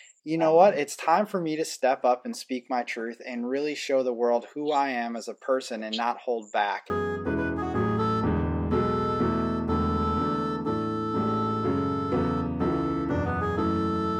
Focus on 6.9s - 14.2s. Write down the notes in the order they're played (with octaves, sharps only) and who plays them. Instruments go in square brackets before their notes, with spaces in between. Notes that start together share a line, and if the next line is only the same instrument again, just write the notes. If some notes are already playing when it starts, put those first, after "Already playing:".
Already playing: [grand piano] F#2 E3 G#3 B3 E4 [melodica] G#4
[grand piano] E2 B2 G#3 C#4 E4 [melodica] B4
[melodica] B4
G#4
F#4
[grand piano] A1 A2 F#3 [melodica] G#4
[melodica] A4
[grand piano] E1 E2 D3 G#3
[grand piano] B1 B2 G#3 [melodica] A4
[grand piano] E2 B2 A3 E4
[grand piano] E1 E2 D3 A3 [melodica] A4
[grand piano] E2 D3 A3 D4
[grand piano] A2 E3 A3 D4 [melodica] A4
[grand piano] A1 A2 G#3 D4
F#2 C#3 G#3 C#4
E2 C#3 F#3 B3
[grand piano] C#2 C#3 E3 [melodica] A4
[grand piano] F#1 E2 B2 F#3 [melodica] D4
[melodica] B3
G#4
[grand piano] F#1 F#2 E3 A3 E4 [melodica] A4